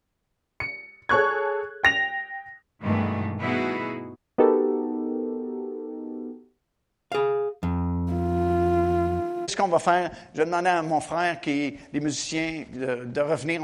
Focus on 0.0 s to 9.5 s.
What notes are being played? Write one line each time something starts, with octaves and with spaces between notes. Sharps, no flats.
C#7
G#4 A4 C#5 C#6 F#6 G#6
G5 A#6 F7
G2 B2 D#3 E3 G#3 A3
B2 B3 D#4 E4 F#4 G#4
B3 D#4 F#4 G4 A4 A#4
G#4 F5
F2
F4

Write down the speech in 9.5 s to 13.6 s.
Ce qu'on va faire, je vais demander à mon frère, qui les musiciens, de, revenir.